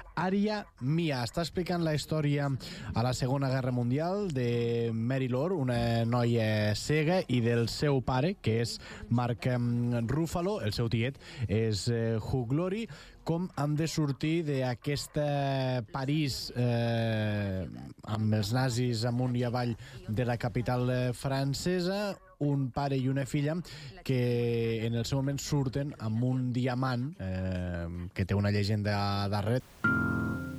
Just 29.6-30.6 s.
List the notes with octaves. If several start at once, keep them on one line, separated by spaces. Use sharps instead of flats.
F1 A2 D3 C4 F6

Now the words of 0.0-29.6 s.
Aria Mia. Està explicant la història a la Segona Guerra Mundial de Mary Lord, una noia cega, i del seu pare, que és Mark em, Ruffalo, el seu tiet, és eh, Hugh Glory, com han de sortir d'aquesta París eh, amb els nazis amunt i avall de la capital eh, francesa un pare i una filla que en el seu moment surten amb un diamant eh, que té una llegenda darrere,